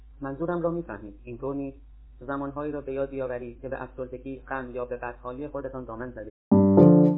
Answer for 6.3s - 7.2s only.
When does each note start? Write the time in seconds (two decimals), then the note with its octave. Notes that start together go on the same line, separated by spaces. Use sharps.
6.51 G2
6.77 D3 F3